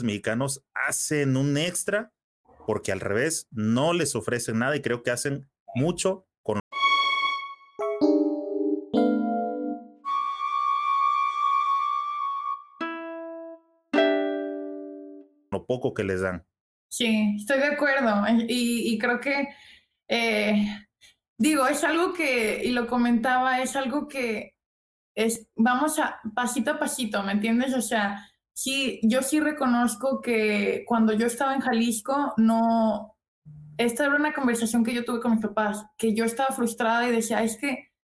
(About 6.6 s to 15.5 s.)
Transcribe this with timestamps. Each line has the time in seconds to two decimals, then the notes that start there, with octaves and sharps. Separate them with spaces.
6.77 C#6
7.79 G#4 E5 C#6
8.01 D4 D#4 G4 G#4
8.94 A3 B3 D4 B4 F5
10.05 C#6 D6
12.81 E4
13.93 D4 G4 E5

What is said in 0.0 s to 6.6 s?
mexicanos hacen un extra porque al revés no les ofrecen nada y creo que hacen mucho con